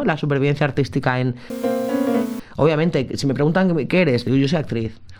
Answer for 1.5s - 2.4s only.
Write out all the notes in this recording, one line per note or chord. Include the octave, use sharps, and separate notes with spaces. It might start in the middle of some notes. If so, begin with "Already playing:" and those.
Already playing: A#3 C4
A#3 C4
B3 C#4
A#3
A3 B3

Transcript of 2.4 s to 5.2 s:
Obviamente, si me preguntan qué eres, digo, yo soy actriz.